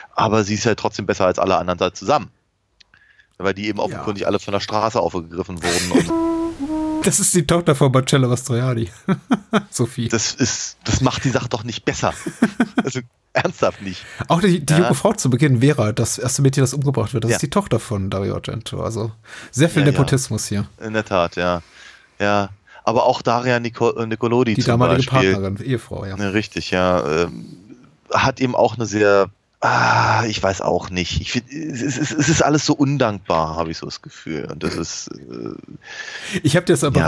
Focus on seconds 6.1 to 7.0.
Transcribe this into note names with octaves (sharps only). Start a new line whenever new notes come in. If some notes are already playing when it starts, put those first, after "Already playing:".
Already playing: E4
C#4
D#4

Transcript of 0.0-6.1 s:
Aber sie ist halt trotzdem besser als alle anderen da zusammen. Weil die eben offenkundig alle von der Straße aufgegriffen wurden.